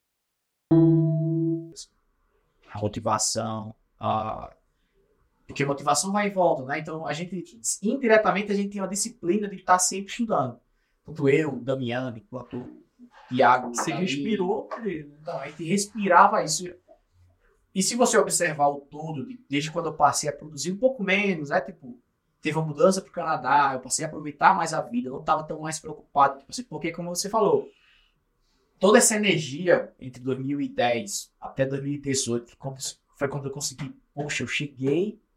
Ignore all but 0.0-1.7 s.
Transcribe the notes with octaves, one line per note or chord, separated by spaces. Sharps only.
D#3 E4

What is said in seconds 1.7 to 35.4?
assim. A motivação, a... porque motivação vai e volta, né? Então a gente, indiretamente, a gente tem uma disciplina de estar sempre estudando. Tanto eu, o Damiani, o Tiago. Você respirou ali, né? Então, a gente respirava isso. E se você observar o todo, de- desde quando eu passei a produzir um pouco menos, né? Tipo, teve uma mudança pro Canadá, eu passei a aproveitar mais a vida, não estava tão mais preocupado, tipo assim, porque como você falou, toda essa energia entre 2010 até 2018, quando- foi quando eu consegui, poxa, eu cheguei